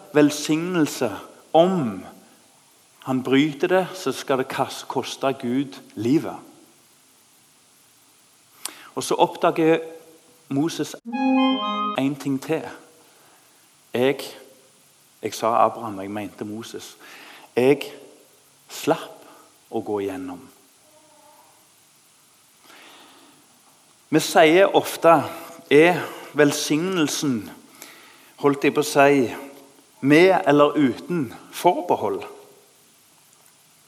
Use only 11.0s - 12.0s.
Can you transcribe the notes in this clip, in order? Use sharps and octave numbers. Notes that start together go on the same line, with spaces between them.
A#3
C4 G#5
C6
G#3
D#6